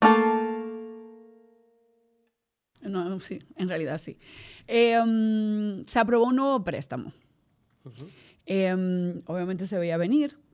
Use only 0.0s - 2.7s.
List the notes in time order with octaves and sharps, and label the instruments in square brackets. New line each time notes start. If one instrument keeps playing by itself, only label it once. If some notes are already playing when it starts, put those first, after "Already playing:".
[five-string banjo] A3 A#3 A4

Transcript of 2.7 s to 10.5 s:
No, sí, en realidad sí. Eh, um, se aprobó un nuevo préstamo. Eh, um, obviamente se veía venir